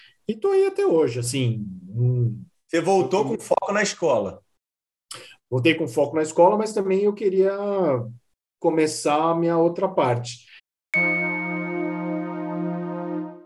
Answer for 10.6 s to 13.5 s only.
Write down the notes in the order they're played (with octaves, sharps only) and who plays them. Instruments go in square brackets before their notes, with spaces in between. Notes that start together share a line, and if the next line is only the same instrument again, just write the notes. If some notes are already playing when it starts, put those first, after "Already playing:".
[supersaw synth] F3 D#4 [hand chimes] C#7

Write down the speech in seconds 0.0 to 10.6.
E tô aí até hoje, assim. Você voltou com foco na escola? Voltei com foco na escola, mas também eu queria começar a minha outra parte.